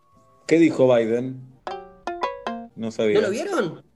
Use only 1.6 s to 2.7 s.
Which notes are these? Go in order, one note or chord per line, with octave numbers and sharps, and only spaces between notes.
F#3 G4
F4
B4 C#5
A#3 C5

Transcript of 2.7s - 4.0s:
No sabía. ¿No lo vieron?